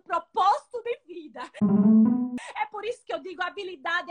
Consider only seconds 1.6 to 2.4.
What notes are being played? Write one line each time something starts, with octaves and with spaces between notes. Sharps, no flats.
G#3
G3
G#3
A3
B3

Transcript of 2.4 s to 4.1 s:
É por isso que eu digo, habilidade